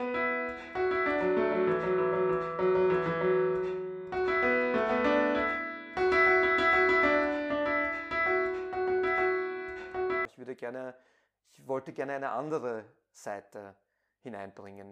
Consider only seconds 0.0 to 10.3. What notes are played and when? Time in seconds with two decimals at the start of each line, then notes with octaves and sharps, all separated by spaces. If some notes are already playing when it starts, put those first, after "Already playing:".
Already playing: B3
0.14 E4
0.75 F#4
0.91 E4
1.06 D4
1.21 F#3
1.37 A3
1.52 F#3
1.67 E3
1.83 F#3
1.98 E3
2.13 F#3
2.29 E3
2.59 F#3
2.75 F#3
2.90 E3
3.06 E3
3.21 F#3
4.12 F#4
4.28 E4
4.43 B3
4.74 A3
4.89 B3
5.04 D4
5.35 E4
5.97 F#4
6.12 E4
6.27 F#4
6.43 E4
6.58 E4
6.73 F#4
6.89 E4
7.03 D4
7.50 D4
7.66 E4
8.11 E4
8.26 F#4
8.73 F#4
8.87 F#4
9.03 E4
9.18 F#4
9.94 F#4
10.10 E4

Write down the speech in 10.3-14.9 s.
Ich würde gerne, ich wollte gerne eine andere Seite hineinbringen.